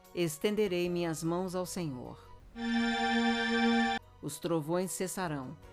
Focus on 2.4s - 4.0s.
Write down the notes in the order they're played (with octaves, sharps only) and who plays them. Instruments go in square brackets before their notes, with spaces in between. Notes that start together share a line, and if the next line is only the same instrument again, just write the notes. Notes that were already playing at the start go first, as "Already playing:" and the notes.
[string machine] A#3 G5 A6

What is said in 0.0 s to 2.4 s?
estenderei minhas mãos ao Senhor.